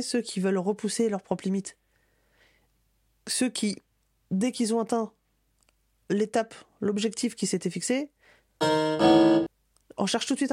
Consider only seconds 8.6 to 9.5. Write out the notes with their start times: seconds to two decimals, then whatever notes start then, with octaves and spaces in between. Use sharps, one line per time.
8.61 D#3 A#4 C5 C6
9.00 A2 D#3 E3 B3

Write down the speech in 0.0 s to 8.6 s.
ceux qui veulent repousser leurs propres limites. Ceux qui, dès qu'ils ont atteint l'étape, l'objectif qui s'était fixé,